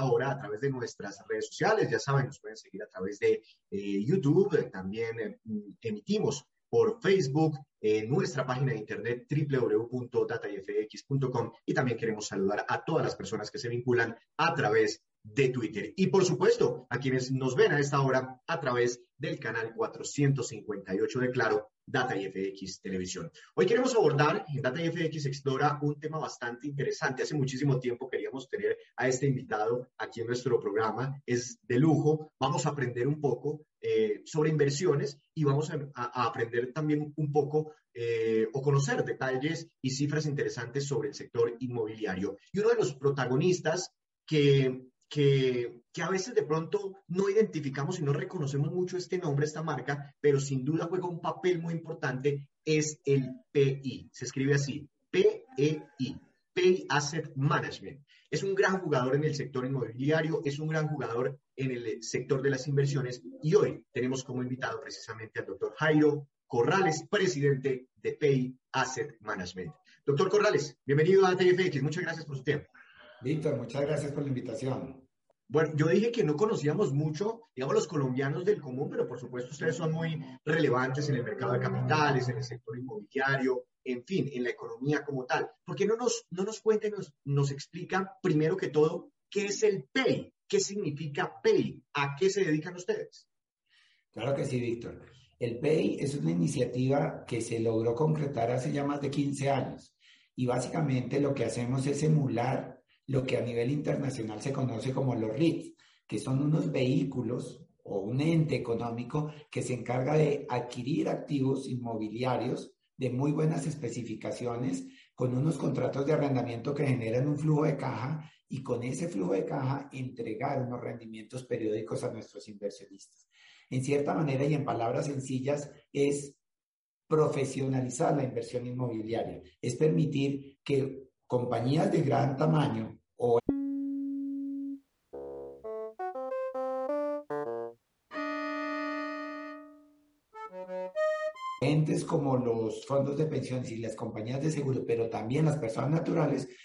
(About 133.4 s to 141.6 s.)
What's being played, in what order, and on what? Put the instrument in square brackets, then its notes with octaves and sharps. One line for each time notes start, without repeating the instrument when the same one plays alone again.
[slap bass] C#4
[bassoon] C#2
A3
F#4
C4
C5
C4
D4
D3
A#2
[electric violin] D4 D#5
[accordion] A4
F#3
F#3
D#5
C6